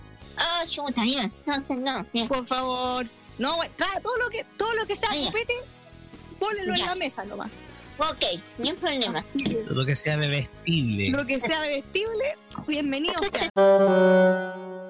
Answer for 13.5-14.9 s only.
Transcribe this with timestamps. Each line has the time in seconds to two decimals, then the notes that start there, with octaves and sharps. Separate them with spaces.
13.57 G3
13.79 G3
13.87 F#3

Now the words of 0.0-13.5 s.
Ah, chuta, ya. Entonces no, ya. Por favor. No, trae todo lo que, todo lo que sea Ah, copete, pónelo en la mesa nomás. Ok, ni un problema. Así Lo que sea bebestible. lo que sea vestible, bienvenido sea.